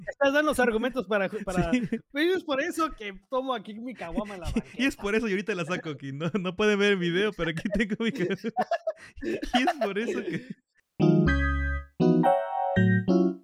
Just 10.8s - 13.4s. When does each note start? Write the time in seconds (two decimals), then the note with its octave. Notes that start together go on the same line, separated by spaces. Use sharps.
11.00 D#3 F3 F#3 G#3 D#4 F4
11.26 C#2 C#4 D#6 G6 G#6 B6
12.00 E3 F3 B3 D#4 F#4
12.23 C#5 E5 F#5 G5 A#5
12.76 A2 F#3 G6 A#6
13.08 F#3 C#4 E4 F4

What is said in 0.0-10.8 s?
Estás dando los argumentos para. para... es por eso que tomo aquí mi caguama en la banqueta. Y es por eso, y ahorita la saco aquí. No, no pueden ver el video, pero aquí tengo mi Y es por eso que.